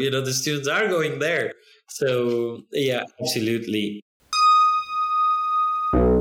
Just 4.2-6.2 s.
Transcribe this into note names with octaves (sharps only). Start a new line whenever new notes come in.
D#6
B1